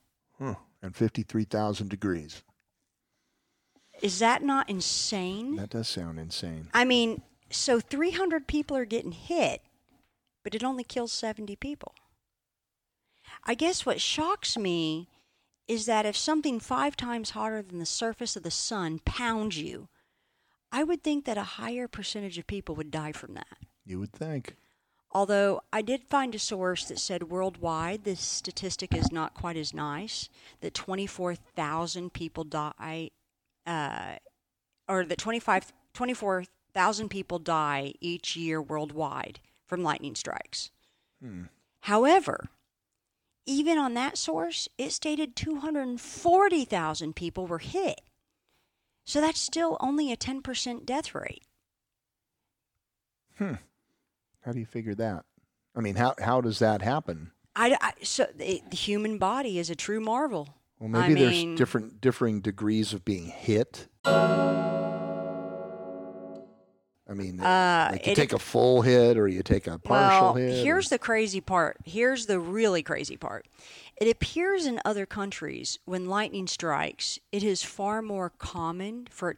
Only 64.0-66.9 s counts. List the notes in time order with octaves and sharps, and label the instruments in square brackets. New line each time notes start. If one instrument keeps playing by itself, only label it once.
[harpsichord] A1 F#2 E3 C#4 F5 B5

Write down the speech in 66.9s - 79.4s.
I mean, Uh, like you take a full hit or you take a partial well, hit. or- here's the crazy part. Here's the really crazy part. It appears in other countries when lightning strikes, it is far more common for it